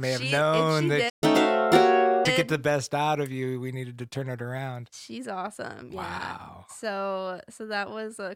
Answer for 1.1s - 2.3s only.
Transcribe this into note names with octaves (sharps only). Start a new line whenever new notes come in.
A3 C#4 D#4 G5
F#4 C5 E5 F5
A#3 F#4 G4 C#5